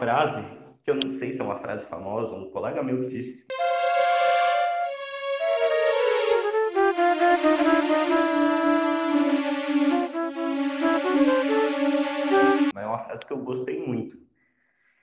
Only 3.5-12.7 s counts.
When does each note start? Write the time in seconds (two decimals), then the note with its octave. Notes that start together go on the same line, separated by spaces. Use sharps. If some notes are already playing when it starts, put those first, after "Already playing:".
Already playing: C5
3.59 C#5 F5
3.89 D5
4.19 D5
4.49 D5
4.79 C#5
5.39 A#4 E5
5.60 E5
5.69 A4 D#5
5.94 C5
5.99 G#4 B4
6.29 F#4 A#4
6.43 G#4
6.52 A4
6.59 F4
6.74 G4
6.89 D#4
6.97 F4
7.19 D4 F4
7.42 D#4
7.57 F4
7.64 E4
7.87 D#4
8.09 D4 E4
9.00 C#4
9.90 C4 F4
10.13 E4
10.21 C#4
10.35 E4
10.50 D4
10.80 C#4 E4
11.03 F#4
11.18 C#5
11.25 C#4 C5
11.48 A4
12.31 G4